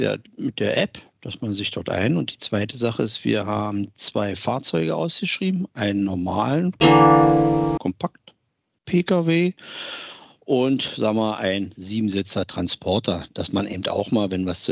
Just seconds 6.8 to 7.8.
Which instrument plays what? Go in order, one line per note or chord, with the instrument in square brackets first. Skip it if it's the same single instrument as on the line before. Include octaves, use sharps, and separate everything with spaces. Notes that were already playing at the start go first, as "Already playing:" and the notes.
[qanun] D3 E3 A#3